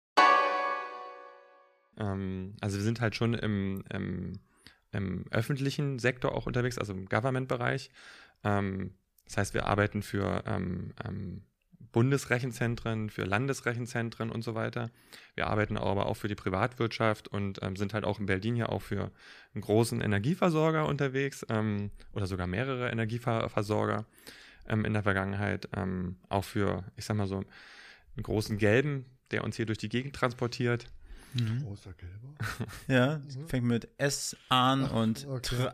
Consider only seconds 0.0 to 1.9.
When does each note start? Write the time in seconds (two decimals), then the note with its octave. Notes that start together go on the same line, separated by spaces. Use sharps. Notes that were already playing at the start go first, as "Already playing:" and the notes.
0.17 F#4 G4 B4 C#5 D5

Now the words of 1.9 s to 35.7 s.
Ähm, also wir sind halt schon im, im, im öffentlichen Sektor auch unterwegs, also im Government-Bereich. Ähm, das heißt, wir arbeiten für ähm, ähm, Bundesrechenzentren, für Landesrechenzentren und so weiter. Wir arbeiten aber auch für die Privatwirtschaft und ähm, sind halt auch in Berlin hier auch für einen großen Energieversorger unterwegs ähm, oder sogar mehrere Energieversorger ähm, in der Vergangenheit. Ähm, auch für, ich sag mal so, einen großen Gelben, der uns hier durch die Gegend transportiert. Mhm. Großer Gelber. Ja, mhm. fängt mit S an Ach, und okay.